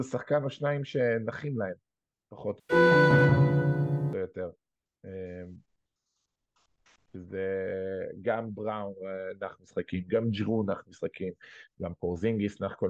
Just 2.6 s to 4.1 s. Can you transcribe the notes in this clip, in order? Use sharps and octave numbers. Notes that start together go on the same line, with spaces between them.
F3 B4
D3
C#3
C#3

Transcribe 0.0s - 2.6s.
שחקן או שניים שנחים להם. פחות